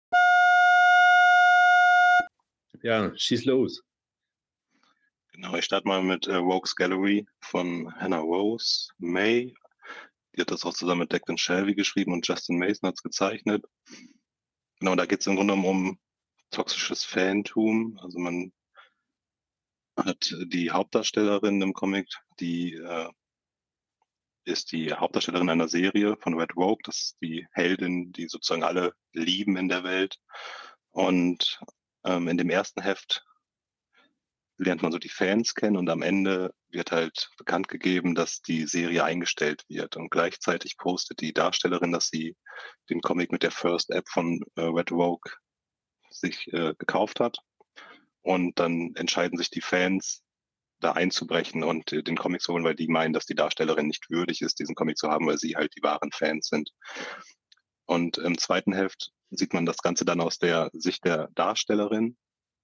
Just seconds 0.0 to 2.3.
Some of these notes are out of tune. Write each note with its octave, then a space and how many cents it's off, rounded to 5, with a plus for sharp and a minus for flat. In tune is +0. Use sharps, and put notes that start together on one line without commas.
F5 +45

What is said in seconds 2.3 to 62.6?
Ja, schieß los. Genau, ich starte mal mit äh, Rogues Gallery von Hannah Rose May. Die hat das auch zusammen mit Declan Shelby geschrieben und Justin Mason hat es gezeichnet. Genau, da geht es im Grunde um toxisches Fantum. Also man hat die Hauptdarstellerin im Comic, die äh, ist die Hauptdarstellerin einer Serie von Red Rogue. Das ist die Heldin, die sozusagen alle lieben in der Welt. Und ähm, in dem ersten Heft lernt man so die Fans kennen und am Ende wird halt bekannt gegeben, dass die Serie eingestellt wird. Und gleichzeitig postet die Darstellerin, dass sie den Comic mit der First App von äh, Red Rogue sich äh, gekauft hat. Und dann entscheiden sich die Fans, da einzubrechen und äh, den Comic zu holen, weil die meinen, dass die Darstellerin nicht würdig ist, diesen Comic zu haben, weil sie halt die wahren Fans sind. Und im zweiten Heft sieht man das Ganze dann aus der Sicht der Darstellerin.